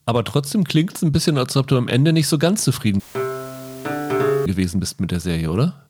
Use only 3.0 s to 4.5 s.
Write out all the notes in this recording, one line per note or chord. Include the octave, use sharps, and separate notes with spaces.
C3
D3
C3
C#3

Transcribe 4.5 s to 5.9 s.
gewesen bist mit der Serie, oder?